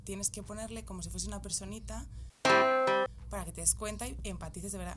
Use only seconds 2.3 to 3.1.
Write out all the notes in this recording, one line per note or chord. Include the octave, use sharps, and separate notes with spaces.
A2 G3 C4
G3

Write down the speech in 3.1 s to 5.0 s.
para que te des cuenta y empatices de verdad.